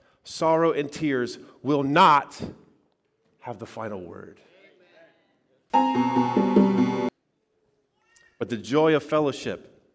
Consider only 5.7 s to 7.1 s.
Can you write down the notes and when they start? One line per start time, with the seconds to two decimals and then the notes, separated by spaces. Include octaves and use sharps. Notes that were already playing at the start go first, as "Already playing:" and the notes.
5.74 C4 G#5 A#5
5.95 B2
6.16 B2
6.36 G3
6.56 G3
6.77 B2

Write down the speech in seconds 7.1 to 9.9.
But the joy of fellowship